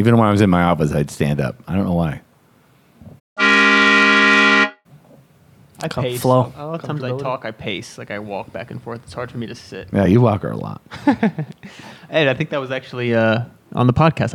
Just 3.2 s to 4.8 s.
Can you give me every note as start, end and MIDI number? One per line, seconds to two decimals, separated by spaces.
3.39 4.63 56
3.39 4.63 61
3.39 4.63 67
3.39 4.63 70